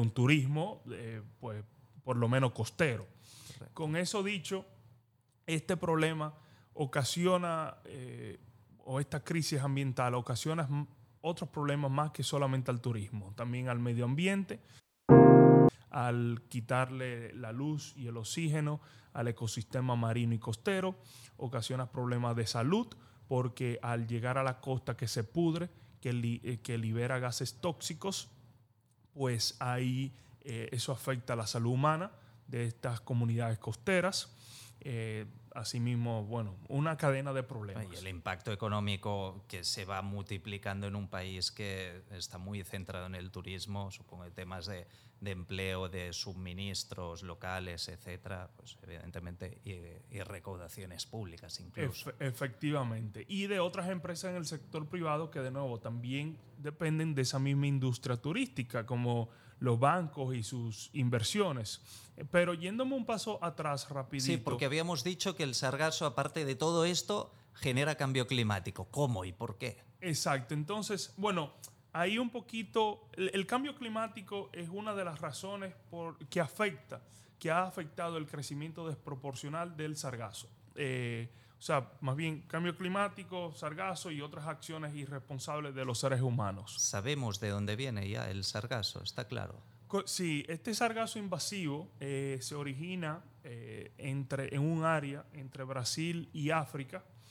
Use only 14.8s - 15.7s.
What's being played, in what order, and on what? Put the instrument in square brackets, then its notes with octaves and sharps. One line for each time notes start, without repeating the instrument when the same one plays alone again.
[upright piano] C3 D#3 A#3 F4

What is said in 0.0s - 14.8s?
un turismo, eh, pues por lo menos costero. Con eso dicho, este problema ocasiona, eh, o esta crisis ambiental ocasiona otros problemas más que solamente al turismo, también al medio ambiente,